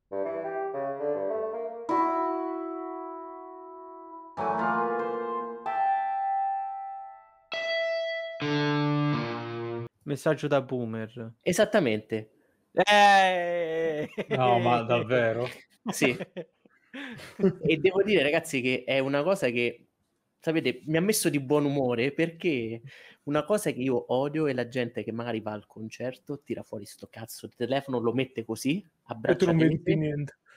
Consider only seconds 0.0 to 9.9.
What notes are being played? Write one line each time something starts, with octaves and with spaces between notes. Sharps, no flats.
G2
E3
G4
C#3
D3
G2
A3
A#3
E4 F#4
E3 F#3 A3 G#5
A#3 F4 B4
C5
E5 G5 A5
E5
D3
A#2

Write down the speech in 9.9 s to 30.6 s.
messaggio da boomer. Esattamente. Eh! No, ma davvero? Sì. e devo dire, ragazzi, che è una cosa che sapete, mi ha messo di buon umore perché una cosa che io odio è la gente che magari va al concerto, tira fuori sto cazzo di telefono, lo mette così, E più niente.